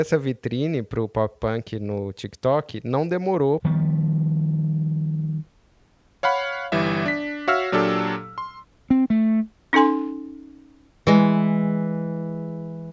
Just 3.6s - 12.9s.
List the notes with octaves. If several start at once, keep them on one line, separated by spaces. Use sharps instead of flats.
D#3 F3 G3 B3
C#5 F5 F#5 B5
G1 E3 G3 E5
D4 B6
F#4 C#5 E5 F5 E6 F6
A#2 F#3 D4 G4 A4
C6
C4
A3
C#4 D#4 A4 G#5 C6
E3 G#3